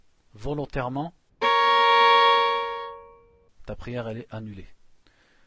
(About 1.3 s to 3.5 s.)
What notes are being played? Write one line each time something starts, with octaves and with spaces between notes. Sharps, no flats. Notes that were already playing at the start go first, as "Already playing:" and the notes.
A#4 C#5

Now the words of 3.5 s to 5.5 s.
ta prière elle est annulée.